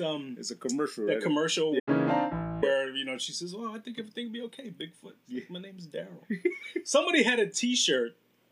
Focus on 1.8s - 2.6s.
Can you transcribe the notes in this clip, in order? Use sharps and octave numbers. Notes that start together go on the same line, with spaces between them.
C#3 E3 A#3 C#4 D#4
C4 D4 D#4 F5 A5 A#5
A1